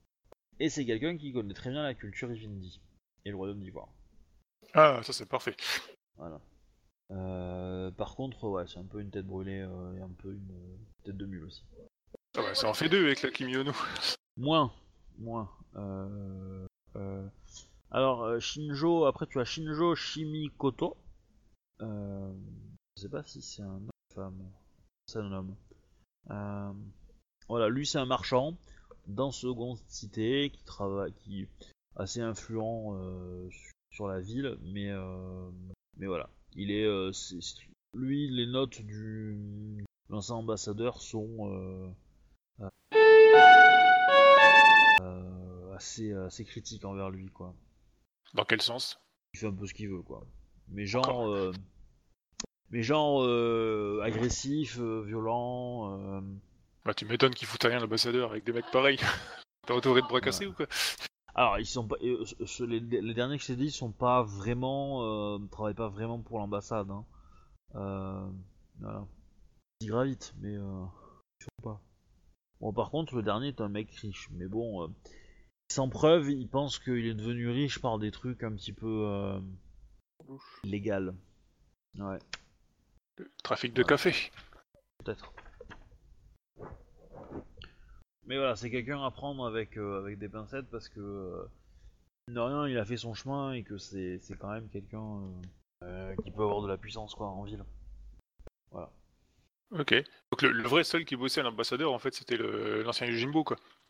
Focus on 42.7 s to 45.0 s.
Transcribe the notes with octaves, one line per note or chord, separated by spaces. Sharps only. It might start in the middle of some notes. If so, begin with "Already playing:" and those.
A4
F#5
C#5
A5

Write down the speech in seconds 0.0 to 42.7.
Et c'est quelqu'un qui connaît très bien la culture Ivindi et le royaume d'Ivoire. Ah, ça c'est parfait. Voilà. Euh, par contre, ouais, c'est un peu une tête brûlée euh, et un peu une euh, tête de mule aussi. Ah bah, ça en fait deux avec la Kimiono. Moins, moins. Alors Shinjo, après tu as Shinjo Shimikoto. Je sais pas si c'est un homme ou une femme. C'est un homme. Euh, voilà, lui c'est un marchand dans seconde cité qui travaille, qui est assez influent euh, sur- la ville, mais euh, mais voilà, il est, c'est- lui les notes du l'ancien ambassadeur sont